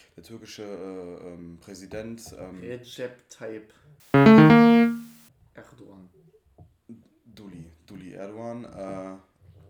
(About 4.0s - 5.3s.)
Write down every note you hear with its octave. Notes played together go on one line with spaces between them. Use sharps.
C#3
A3
D#3
A#3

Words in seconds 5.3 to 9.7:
Erdogan. Duli, Duli Erdogan, äh,